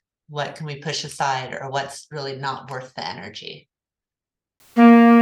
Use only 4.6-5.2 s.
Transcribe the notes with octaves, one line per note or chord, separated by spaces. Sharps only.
A#3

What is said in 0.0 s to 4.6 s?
what can we push aside or what's really not worth the energy